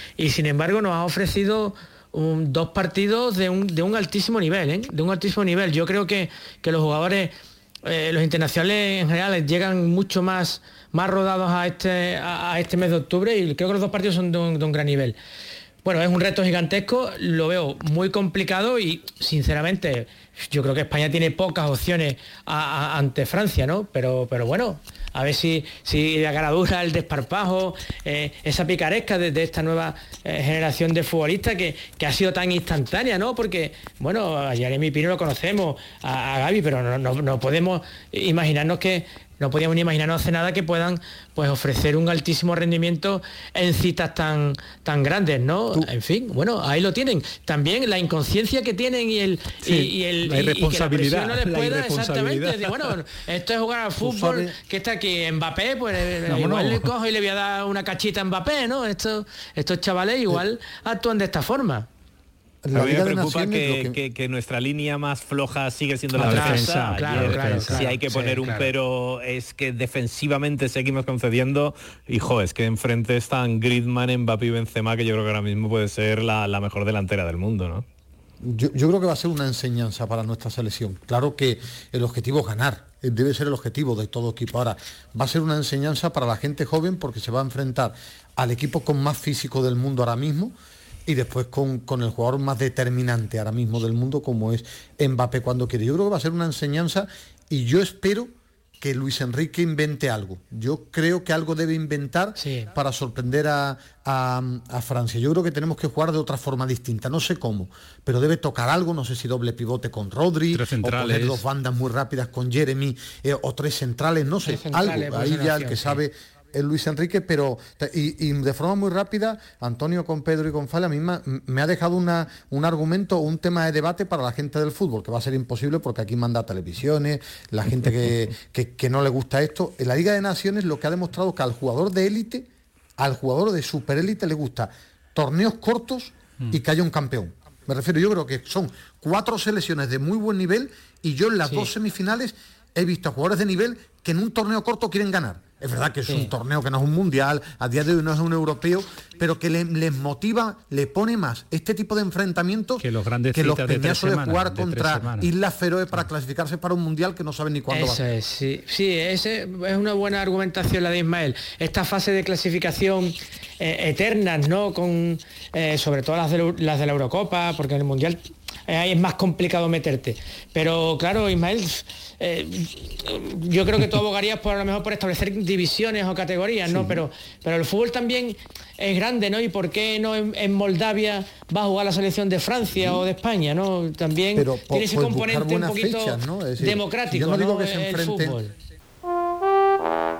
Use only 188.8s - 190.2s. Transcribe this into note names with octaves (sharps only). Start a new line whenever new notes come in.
F4
G4
E2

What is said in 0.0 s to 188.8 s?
y sin embargo nos ha ofrecido dos partidos de un, de un altísimo nivel, ¿eh? de un altísimo nivel. Yo creo que, que los jugadores eh, los internacionales en general llegan mucho más, más rodados a este, a, este mes de octubre y creo que los dos partidos son de un gran nivel. Bueno, es un reto gigantesco, lo veo muy complicado y sinceramente yo creo que España tiene pocas opciones ante Francia, ¿no? Pero, pero bueno, a ver si, si la garadura, el desparpajo, eh, esa picaresca de, de esta nueva eh, generación de futbolistas que, que ha sido tan instantánea, ¿no? Porque, bueno, a Jeremy Pino lo conocemos, a, a Gaby, pero no, no- no podemos imaginarnos que, no podíamos ni imaginarnos hace nada que puedan pues ofrecer un altísimo rendimiento en citas tan tan grandes, ¿no? En fin, bueno, ahí lo tienen. También la inconsciencia que tienen y el y- Sí, y, el la y- y que irresponsabilidad, presión no les la pueda exactamente irresponsabilidad. decir, bueno, esto es jugar al fútbol que está aquí Mbappé, pues eh, Vámonos. igual le cojo y le voy a dar una cachita a Mbappé, ¿no? Estos estos chavales igual actúan de esta forma. La a mí me preocupa que, que... Que, nuestra línea más floja sigue siendo la, la defensa. Claro, claro, si hay que poner sí, un pero es que defensivamente seguimos concediendo. Hijo, es que enfrente están Griezmann, Mbappé y Benzema, que yo creo que ahora mismo puede ser la, la mejor delantera del mundo, ¿no? Yo, yo, creo que va a ser una enseñanza para nuestra selección. Claro que el objetivo es ganar, eh, debe ser el objetivo de todo equipo. Ahora, va a ser una enseñanza para la gente joven porque se va a enfrentar al equipo con más físico del mundo ahora mismo y después con, con, el jugador más determinante ahora mismo del mundo como es Mbappé cuando quiere. Yo creo que va a ser una enseñanza y yo espero que Luis Enrique invente algo. Yo creo que algo debe inventar sí. para sorprender a, a, a, Francia. Yo creo que tenemos que jugar de otra forma distinta, no sé cómo, pero debe tocar algo, no sé si doble pivote con Rodri, tres o poner dos bandas muy rápidas con Jeremy, eh, o tres centrales, no sé, centrales, algo. Ahí ya el que sí. sabe Luis Enrique, pero y, y, de forma muy rápida, Antonio con Pedro y con Fala a mí me, me, ha dejado una, un argumento, un tema de debate para la gente del fútbol, que va a ser imposible porque aquí manda televisiones, la gente que, que, que no le gusta esto. En la Liga de Naciones lo que ha demostrado que al jugador de élite, al jugador de superélite le gusta torneos cortos y que haya un campeón. Me refiero, yo creo que son cuatro selecciones de muy buen nivel y yo en las sí. dos semifinales he visto a jugadores de nivel que en un torneo corto quieren ganar. Es verdad que es sí. un torneo que no es un mundial, a día de hoy no es un europeo, pero que le, les motiva, le pone más este tipo de enfrentamientos que los grandes que los de, semanas, jugar contra Islas Feroe para clasificarse para un mundial que no saben ni cuándo Eso va a es, sí, sí, ese es una buena argumentación la de Ismael. Esta fase de clasificación eh, eternas, ¿no? Con eh, sobre todo las de, las de la Eurocopa, porque en el mundial ahí es más complicado meterte. Pero claro, Ismael, eh, yo creo que tú abogarías por a lo mejor por establecer divisiones o categorías, ¿no? Sí. Pero, pero el fútbol también es grande, ¿no? ¿Y por qué no en, en Moldavia va a jugar la selección de Francia sí. o de España, ¿no? También pero, tiene ese componente un poquito fechas, ¿no? decir, democrático, yo no, digo ¿no? que se enfrenten.